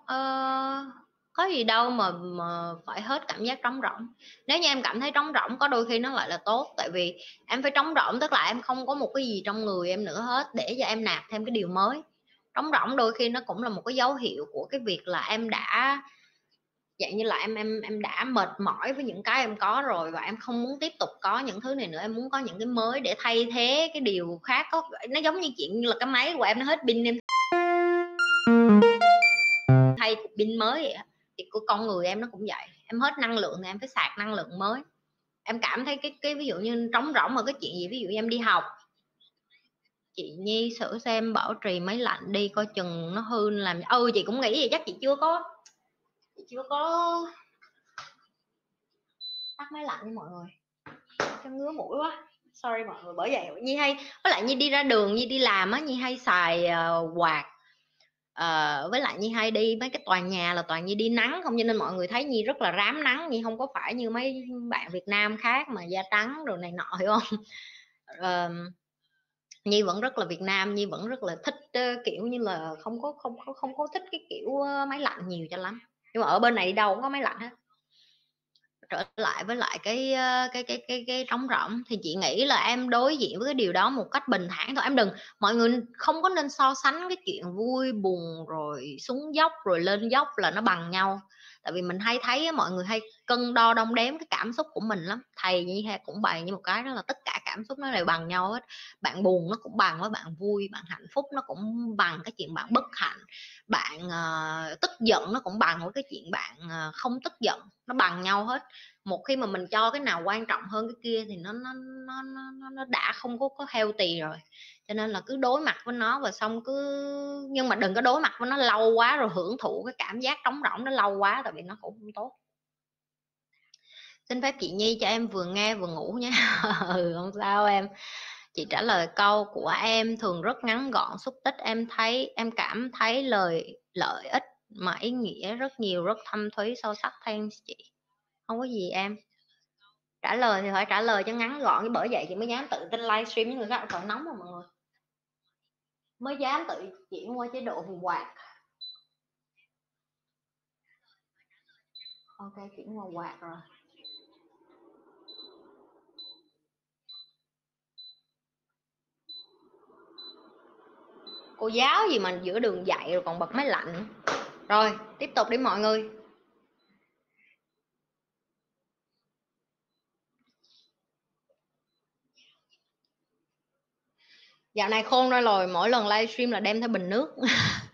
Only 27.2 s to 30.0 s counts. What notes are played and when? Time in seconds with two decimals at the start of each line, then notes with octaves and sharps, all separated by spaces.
27.29 C6
27.52 F4
28.19 F6
28.47 A#3
28.69 G#3
28.82 A#4
29.01 F5
29.22 D7
29.68 C3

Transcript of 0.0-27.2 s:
Ờ, có gì đâu mà mà phải hết cảm giác trống rỗng. Nếu như em cảm thấy trống rỗng có đôi khi nó lại là tốt. Tại vì em phải trống rỗng tức là em không có một cái gì trong người em nữa hết để cho em nạp thêm cái điều mới. Trống rỗng đôi khi nó cũng là một cái dấu hiệu của cái việc là em đã dạng như là em em em đã mệt mỏi với những cái em có rồi và em không muốn tiếp tục có những thứ này nữa. Em muốn có những cái mới để thay thế cái điều khác. Có, nó giống như chuyện như là cái máy của em, nó hết pin, em